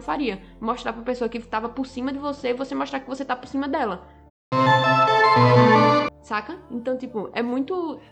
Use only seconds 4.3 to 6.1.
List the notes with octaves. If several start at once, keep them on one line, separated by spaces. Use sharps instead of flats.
C3
A5
E5
A4
C6
B2
A3
D4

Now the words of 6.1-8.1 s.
Saca? Então, tipo, é muito.